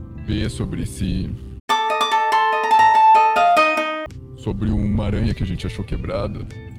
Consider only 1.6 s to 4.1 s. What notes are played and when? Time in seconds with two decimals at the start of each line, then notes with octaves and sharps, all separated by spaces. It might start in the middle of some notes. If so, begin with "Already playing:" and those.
1.69 A4 D6
1.90 D#5
2.01 D6
2.11 A4
2.32 A4 C6
2.52 D#5
2.63 A#5
2.71 A5
2.74 A4
2.79 A#5
2.94 A4 A5
3.15 A4 D#5
3.36 D#5 F5
3.57 D#4 D#5
3.77 D#4